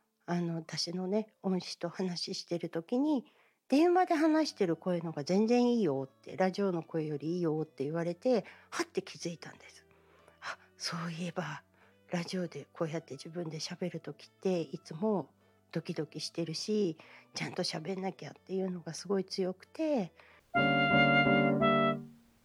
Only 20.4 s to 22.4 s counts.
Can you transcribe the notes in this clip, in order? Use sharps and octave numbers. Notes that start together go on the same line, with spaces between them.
D3 G3 A#3 C#4 F5
D3 G3 A#3 C#4
D3 G3 A#3 C#4
D3 G3 A#3 E5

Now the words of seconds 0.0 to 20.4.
あの私のね恩師と話してる時に電話で話してる声のが全然いいよってラジオの声よりいいよって言われてはって気づいたんです。あそういえばラジオでこうやって自分で喋る時っていつもドキドキしてるしちゃんと喋んなきゃっていうのがすごい強くて